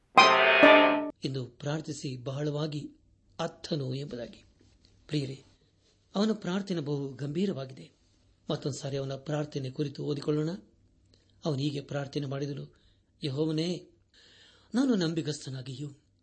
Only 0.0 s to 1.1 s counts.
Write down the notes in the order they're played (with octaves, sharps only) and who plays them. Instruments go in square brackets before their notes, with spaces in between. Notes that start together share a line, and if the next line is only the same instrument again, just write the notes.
[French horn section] F#2 C3 A3 [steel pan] G5 C6 D#6
[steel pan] D4 D5 D#5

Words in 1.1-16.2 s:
ಎಂದು ಪ್ರಾರ್ಥಿಸಿ ಬಹಳವಾಗಿ ಅತ್ತನು ಎಂಬುದಾಗಿ. ಪ್ರಿಯರೇ, ಅವನ ಪ್ರಾರ್ಥನೆ ಬಹು ಗಂಭೀರವಾಗಿದೆ. ಮತ್ತೊಂದು ಸಾರಿ ಅವನ ಪ್ರಾರ್ಥನೆ ಕುರಿತು ಓದಿಕೊಳ್ಳೋಣ. ಅವನು ಹೀಗೆ ಪ್ರಾರ್ಥನೆ ಮಾಡಿದನು, ಯಹೋವನೇ, ನಾನು ನಂಬಿಗಸ್ತನಾಗಿಯೂ,